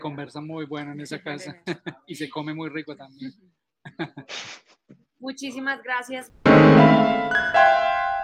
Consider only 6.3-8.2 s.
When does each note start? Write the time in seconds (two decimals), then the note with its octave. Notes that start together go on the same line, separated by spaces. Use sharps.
6.45 D3 D#3 G#3 A3 C4 C#4
6.77 E5 F5 B5
7.31 F#6 G#6
7.54 E5 F5 G5 C6